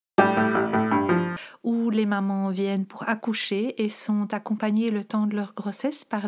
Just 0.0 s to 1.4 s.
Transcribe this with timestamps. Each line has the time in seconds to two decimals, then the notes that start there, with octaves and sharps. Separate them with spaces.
0.18 A2 G3 G4
0.37 A2
0.54 A1
0.73 A2
0.91 G2
1.09 F3